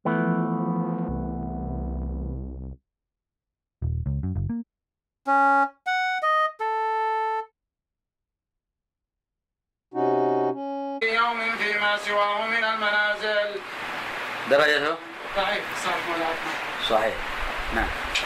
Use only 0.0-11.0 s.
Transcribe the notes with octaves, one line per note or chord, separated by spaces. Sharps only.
E3 F3 A3 B3
C2
D#1
C#2
F#2
F#1
A#3
C#4
F#5
D#5
A4
C3 C#4 D#4 F#4
C#4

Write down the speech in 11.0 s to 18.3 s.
يوم فيما سواه من المنازل. درجته صحيح نعم.